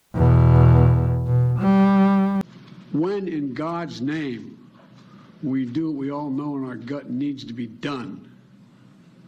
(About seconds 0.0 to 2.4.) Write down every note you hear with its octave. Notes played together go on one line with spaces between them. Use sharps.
E2 B2
B2
G3